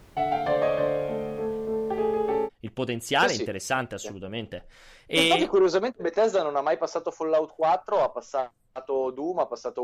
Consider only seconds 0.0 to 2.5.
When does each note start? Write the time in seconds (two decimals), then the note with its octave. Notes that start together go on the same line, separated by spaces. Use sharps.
0.16 D3 E5 F#5
0.32 F5 G5
0.46 D3 C5 D5
0.62 C#5 D#5
0.77 D3 C5 D5
1.08 A3
1.38 A3
1.67 A3
1.90 G4
1.97 A3 G#4
2.14 G#4
2.28 C#4 G4 A4